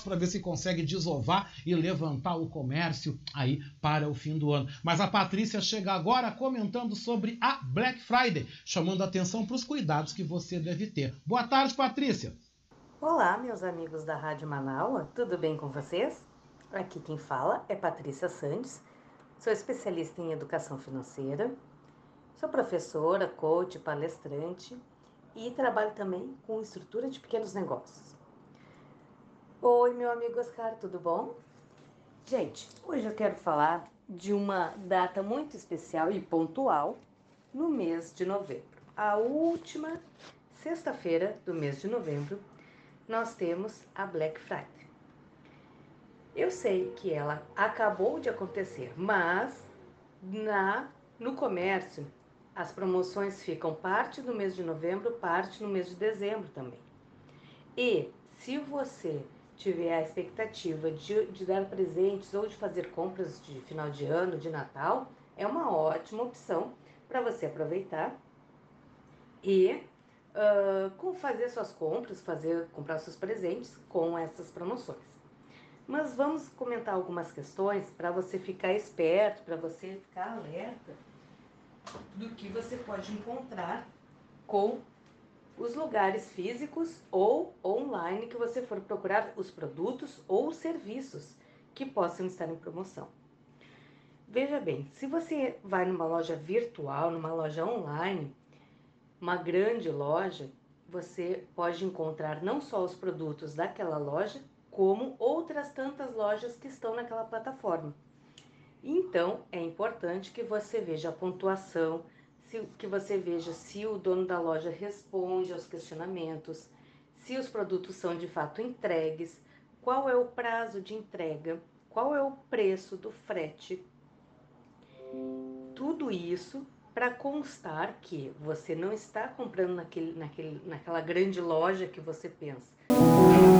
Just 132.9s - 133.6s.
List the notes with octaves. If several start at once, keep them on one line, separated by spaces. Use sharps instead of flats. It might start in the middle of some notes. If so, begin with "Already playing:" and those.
Already playing: B3 D4
E3
F#3
F#3